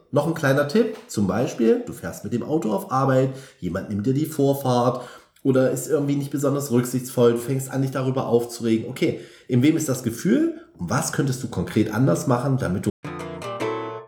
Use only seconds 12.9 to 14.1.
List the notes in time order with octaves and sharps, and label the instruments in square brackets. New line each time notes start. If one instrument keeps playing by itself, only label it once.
[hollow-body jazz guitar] F2 D3 [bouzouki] B3
[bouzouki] E3 A#3
A#2 G3
[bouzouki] A#2 F#3 A3 [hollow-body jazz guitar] C4 E4 A4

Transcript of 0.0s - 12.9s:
Noch ein kleiner Tipp, zum Beispiel, du fährst mit dem Auto auf Arbeit, jemand nimmt dir die Vorfahrt oder ist irgendwie nicht besonders rücksichtsvoll, du fängst an, dich darüber aufzuregen. Okay, in wem ist das Gefühl und was könntest du konkret anders machen, damit du